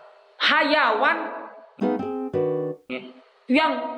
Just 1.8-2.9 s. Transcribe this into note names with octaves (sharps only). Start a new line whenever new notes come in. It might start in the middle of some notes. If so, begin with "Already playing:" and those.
A3 B3 D#4 G#4 B4 F5
C4 G#4
D#3 D4 F#4 B4